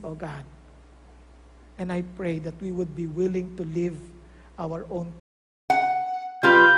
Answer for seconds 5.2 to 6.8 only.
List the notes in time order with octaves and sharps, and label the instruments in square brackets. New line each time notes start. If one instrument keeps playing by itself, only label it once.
[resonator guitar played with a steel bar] F#5
[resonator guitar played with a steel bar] G3 F4 B4 [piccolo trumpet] G6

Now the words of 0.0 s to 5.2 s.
oh God. And I pray that we would be willing to live our own